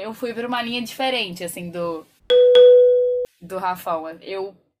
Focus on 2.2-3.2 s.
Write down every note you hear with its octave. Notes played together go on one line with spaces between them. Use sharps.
B4
B4